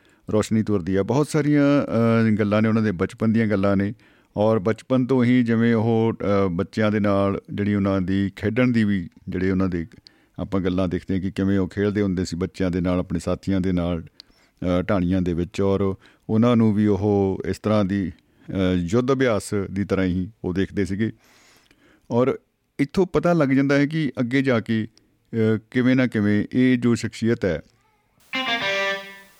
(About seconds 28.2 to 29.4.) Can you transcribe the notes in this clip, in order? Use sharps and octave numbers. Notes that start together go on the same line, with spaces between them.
C4
A#3
G3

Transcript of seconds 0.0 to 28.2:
ਰੋਸ਼ਨੀ ਤੁਰਦੀ ਆ ਬਹੁਤ ਸਾਰੀਆਂ ਅ, ਗੱਲਾਂ ਨੇ ਉਹਨਾਂ ਦੇ ਬਚਪਨ ਦੀਆਂ ਗੱਲਾਂ ਨੇ। ਔਰ ਬਚਪਨ ਤੋਂ ਹੀ ਜਿਵੇਂ ਉਹ ਅ, ਬੱਚਿਆਂ ਦੇ ਨਾਲ ਜਿਹੜੀ ਉਹਨਾਂ ਦੀ ਖੇਡਣ ਦੀ ਵੀ ਜਿਹੜੇ ਉਹਨਾਂ ਦੇ ਆਪਾਂ ਗੱਲਾਂ ਦੇਖਦੇ ਹਾਂ ਕਿ ਕਿਵੇਂ ਉਹ ਖੇਡਦੇ ਹੁੰਦੇ ਸੀ ਬੱਚਿਆਂ ਦੇ ਨਾਲ ਆਪਣੇ ਸਾਥੀਆਂ ਦੇ ਨਾਲ ਅ, ਢਾਣੀਆਂ ਦੇ ਵਿੱਚ। ਔਰ ਉਹਨਾਂ ਨੂੰ ਵੀ ਉਹ ਇਸ ਤਰ੍ਹਾਂ ਦੀ ਅ, ਯੁੱਧ ਅਭਿਆਸ ਦੀ ਤਰ੍ਹਾਂ ਹੀ ਉਹ ਦੇਖਦੇ ਸੀਗੇ। ਔਰ ਇੱਥੋਂ ਪਤਾ ਲੱਗ ਜਾਂਦਾ ਹੈ ਕਿ ਅੱਗੇ ਜਾ ਕੇ ਅ, ਕਿਵੇਂ ਨਾ ਕਿਵੇਂ ਇਹ ਜੋ ਸ਼ਖਸੀਅਤ ਹੈ